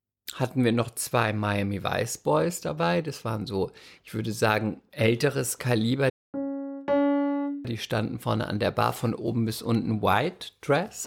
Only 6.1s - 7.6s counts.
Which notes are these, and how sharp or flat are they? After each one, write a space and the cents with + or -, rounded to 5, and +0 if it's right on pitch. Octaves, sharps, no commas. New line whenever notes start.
C#4 -5
C#4 +40